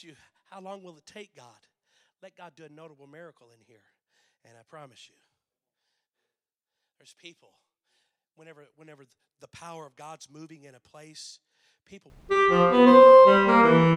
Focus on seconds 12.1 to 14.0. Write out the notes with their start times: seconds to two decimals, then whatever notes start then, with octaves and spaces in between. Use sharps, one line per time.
12.31 G4
12.50 F3
12.70 B3
12.86 C5
13.26 G3
13.47 A#3
13.63 E3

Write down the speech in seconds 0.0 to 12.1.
you, how long will it take God? Let God do a notable miracle in here, and I promise you, there's people. Whenever, whenever the power of God's moving in a place, people